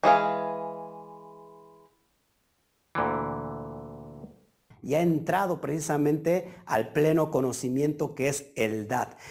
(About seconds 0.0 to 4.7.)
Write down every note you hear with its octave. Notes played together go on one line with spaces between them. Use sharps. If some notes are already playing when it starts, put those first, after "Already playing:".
E3 G#3 G#4 F5
D2 A#2 D3 E3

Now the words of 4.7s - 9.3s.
y ha entrado precisamente al pleno conocimiento que es el DAT.